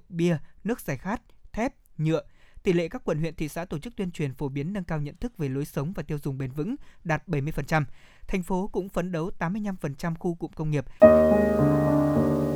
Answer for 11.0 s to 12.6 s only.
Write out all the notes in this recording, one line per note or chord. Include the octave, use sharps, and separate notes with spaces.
D#2 D#5
G#3
D3
D4
D#2